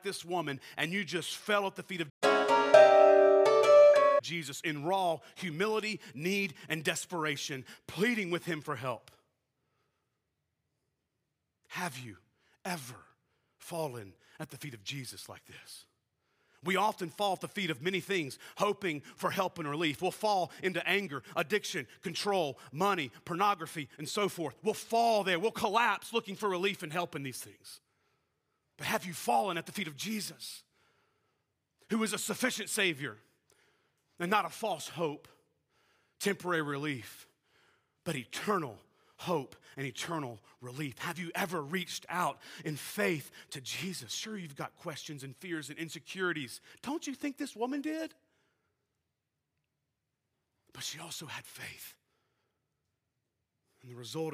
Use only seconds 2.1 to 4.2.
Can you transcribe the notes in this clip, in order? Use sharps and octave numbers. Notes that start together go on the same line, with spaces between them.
G#3 C#4 E4 F#4
C#4 D4 A#4
D4 G4 D#5 E5
A4 D5
D5 E5
C#4